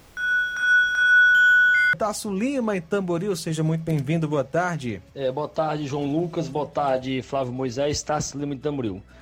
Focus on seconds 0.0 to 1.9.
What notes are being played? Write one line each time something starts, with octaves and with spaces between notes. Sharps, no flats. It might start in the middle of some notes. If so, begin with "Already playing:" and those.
F#6
F#6
F#6
G7
C7